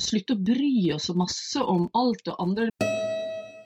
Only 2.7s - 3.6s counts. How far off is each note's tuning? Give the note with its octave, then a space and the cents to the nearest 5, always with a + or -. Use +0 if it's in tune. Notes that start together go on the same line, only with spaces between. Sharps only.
E5 -35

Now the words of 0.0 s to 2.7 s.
slutte å bry oss så masse om alt det andre.